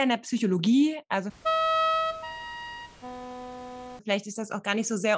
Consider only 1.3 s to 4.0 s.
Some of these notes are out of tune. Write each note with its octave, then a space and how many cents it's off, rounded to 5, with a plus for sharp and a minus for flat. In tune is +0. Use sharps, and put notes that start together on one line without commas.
E5 -40
A#5 +30
B3 +20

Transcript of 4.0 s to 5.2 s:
vielleicht ist das auch gar nicht so sehr